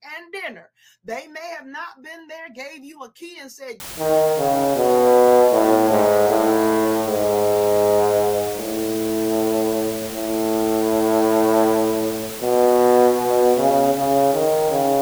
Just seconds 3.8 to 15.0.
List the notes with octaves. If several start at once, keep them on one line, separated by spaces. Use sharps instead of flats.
D#3
C#3
B2
A2
G#2
A2
G#2
A2
A2
B2
B2
C#3
C#3
D#3
C#3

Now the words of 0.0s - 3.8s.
and dinner. They may have not been there, gave you a key and said,